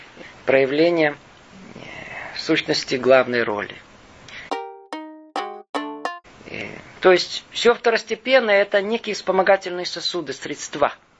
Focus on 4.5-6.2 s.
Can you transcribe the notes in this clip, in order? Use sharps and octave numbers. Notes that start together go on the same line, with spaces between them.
G4 A#4
D#4
G#3 F#4 G4
D3 A3 D4
F4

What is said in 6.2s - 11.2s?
То есть все второстепенное это некие вспомогательные сосуды, средства.